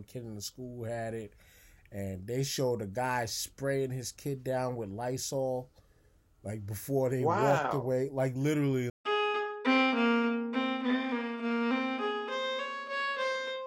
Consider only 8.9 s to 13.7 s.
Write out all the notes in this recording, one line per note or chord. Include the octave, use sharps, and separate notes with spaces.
G#4
C4
A#3
C4
C4
A#3
A#3
C4
G#4
C5
C#5
C#5
C5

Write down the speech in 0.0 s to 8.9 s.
kid in the school had it, and they showed a guy spraying his kid down with Lysol, like before they wow. walked away, like literally